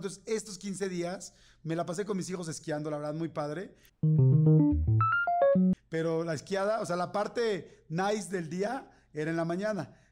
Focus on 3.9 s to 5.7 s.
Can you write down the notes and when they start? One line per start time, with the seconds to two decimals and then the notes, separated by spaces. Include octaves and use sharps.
4.03 D#3
4.19 C3
4.32 D#3
4.46 D#3
4.59 D4
4.72 D#2
4.88 A2
5.01 E6
5.12 F6
5.27 F5
5.42 C#5
5.55 F#3